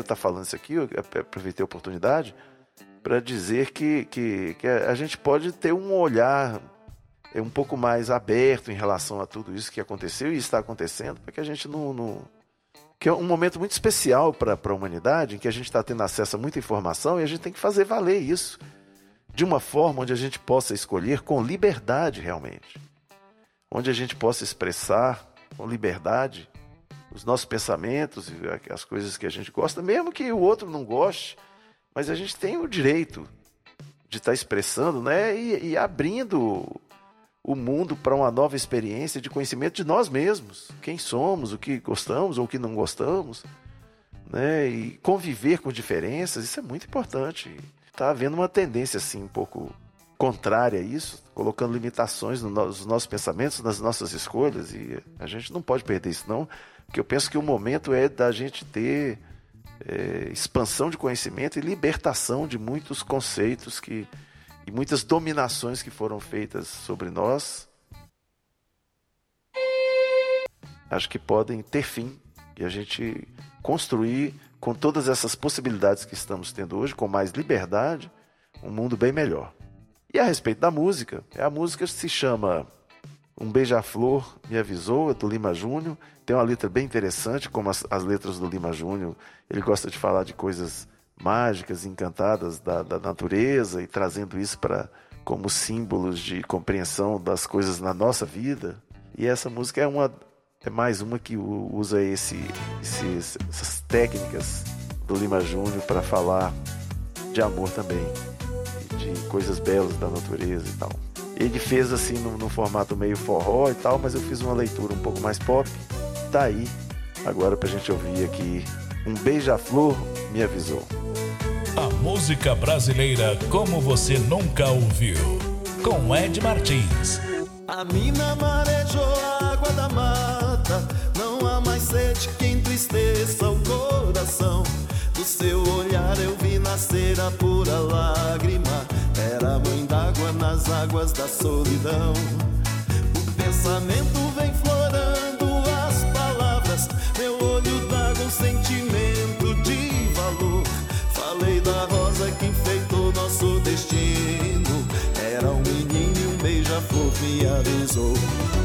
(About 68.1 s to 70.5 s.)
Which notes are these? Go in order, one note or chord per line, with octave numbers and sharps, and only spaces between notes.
C5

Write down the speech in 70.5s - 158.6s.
acho que podem ter fim e a gente construir com todas essas possibilidades que estamos tendo hoje, com mais liberdade, um mundo bem melhor. E a respeito da música, a música se chama Um Beija-Flor Me Avisou, é do Lima Júnior. Tem uma letra bem interessante, como as, as letras do Lima Júnior. Ele gosta de falar de coisas mágicas, encantadas da, da natureza e trazendo isso para como símbolos de compreensão das coisas na nossa vida. E essa música é uma é mais uma que usa esse, esses, essas técnicas do Lima Júnior para falar de amor também, de coisas belas da natureza e tal. Ele fez assim no, no formato meio forró e tal, mas eu fiz uma leitura um pouco mais pop. Tá aí, agora pra gente ouvir aqui. Um beija-flor me avisou. A música brasileira como você nunca ouviu. Com Ed Martins. A mina marejou a água da mata. Não há mais sede que entristeça o coração. Do seu olhar eu vi nascer a pura lágrima. Era mãe d'água nas águas da solidão. O pensamento sentimento de valor. Falei da rosa que enfeitou nosso destino. Era um menino e um beija-flor me avisou.